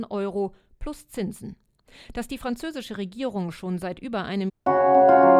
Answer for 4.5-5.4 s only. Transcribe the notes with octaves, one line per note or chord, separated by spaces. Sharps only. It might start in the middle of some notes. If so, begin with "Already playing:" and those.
C#3 F#4
C#3
F4
F#3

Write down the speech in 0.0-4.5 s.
Euro plus Zinsen. Dass die französische Regierung schon seit über einem